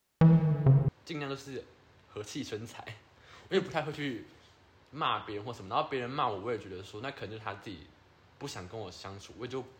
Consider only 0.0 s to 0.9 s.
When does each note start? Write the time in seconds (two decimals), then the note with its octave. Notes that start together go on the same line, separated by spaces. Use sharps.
0.21 E3
0.36 D#3
0.51 D3
0.66 C#3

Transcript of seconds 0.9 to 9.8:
尽量都是和气生财，我也不太会去骂别人或什么，然后别人骂我，我也觉得说那可能就是他自己不想跟我相处，我也就